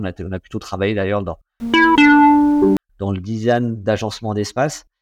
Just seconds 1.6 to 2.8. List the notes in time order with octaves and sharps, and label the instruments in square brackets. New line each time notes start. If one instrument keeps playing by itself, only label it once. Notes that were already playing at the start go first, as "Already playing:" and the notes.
Already playing: [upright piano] A#3
[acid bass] E4
D4
[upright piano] G3